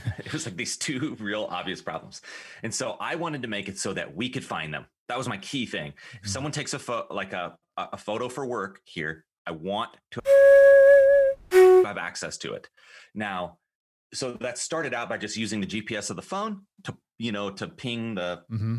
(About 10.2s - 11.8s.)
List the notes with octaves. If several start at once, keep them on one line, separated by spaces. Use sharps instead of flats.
C#5
F#4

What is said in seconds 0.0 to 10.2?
it was like these two real obvious problems. And so I wanted to make it so that we could find them. That was my key thing. Mm-hmm. If someone takes a photo like a a photo for work here, I want to